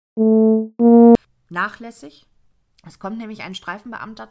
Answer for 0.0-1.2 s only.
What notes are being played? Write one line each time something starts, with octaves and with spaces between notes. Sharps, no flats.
A3
A#3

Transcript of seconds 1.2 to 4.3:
nachlässig. Es kommt nämlich ein Streifenbeamter